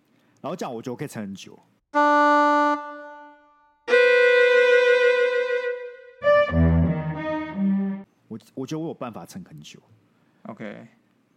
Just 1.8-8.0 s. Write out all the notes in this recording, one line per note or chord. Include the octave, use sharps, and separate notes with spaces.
D4
B4 C5
D5
E2
D#3
D#4
G3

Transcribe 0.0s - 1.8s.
然后这样，我觉得我可以撑很久。